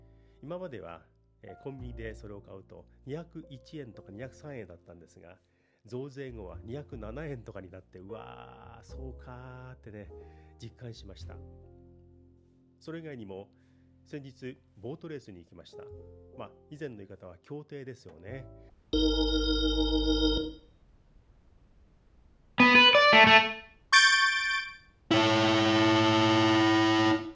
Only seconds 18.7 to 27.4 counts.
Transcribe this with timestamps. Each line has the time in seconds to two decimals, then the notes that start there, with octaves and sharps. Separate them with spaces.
18.93 G#1 D#4 A#4
22.60 B3
22.75 B4
22.95 D5
23.13 A3
23.27 A3
23.92 C#6 G6 A6 D7
25.11 E4 C#5